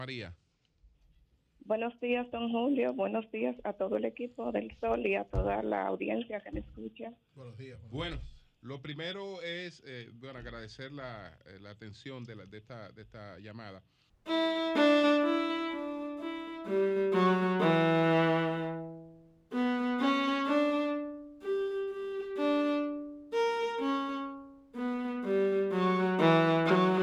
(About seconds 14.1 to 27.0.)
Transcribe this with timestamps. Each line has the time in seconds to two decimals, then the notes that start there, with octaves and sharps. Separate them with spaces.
14.27 E4
14.75 D4
15.23 E4
15.71 D4
16.19 E4
16.67 G3
17.13 F#3
17.61 E3
19.52 B3
20.00 C#4
20.46 D4
21.42 G4
21.90 G4
22.37 D4
23.33 A#4
23.80 C#4
24.75 B3
25.24 G3
25.72 F#3
26.19 E3
26.66 F#3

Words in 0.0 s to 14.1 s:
María. Buenos días, don Julio. Buenos días a todo el equipo del Sol y a toda la audiencia que me escucha. Buenos días. Bueno, lo primero es, eh, bueno, agradecer la, eh, la atención de, la, de, esta, de esta llamada.